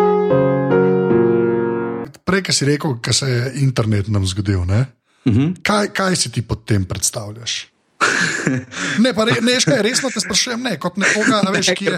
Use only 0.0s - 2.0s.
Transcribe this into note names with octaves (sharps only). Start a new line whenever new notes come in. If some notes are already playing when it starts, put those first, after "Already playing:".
Already playing: F#3 G#4
C#3 C5
F#3 A#4
A#2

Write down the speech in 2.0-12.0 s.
prej, ki si rekel, da se je internet nam zgodil. Ne? Uh -huh. Kaj, kaj si ti pod tem predstavljaš? ne, pa re, ne, škaj, resno te sprašujem, ne, kot nekoga, ne veš, kje je.